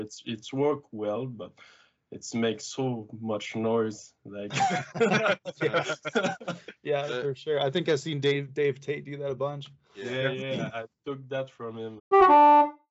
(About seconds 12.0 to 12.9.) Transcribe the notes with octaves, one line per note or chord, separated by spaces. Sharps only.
G4
F#4
D4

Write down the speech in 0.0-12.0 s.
It's it's work well, but it makes so much noise. Like Yeah. yeah The- for sure i think i've seen dave dave tate do that a bunch yeah, yeah, I took that from him.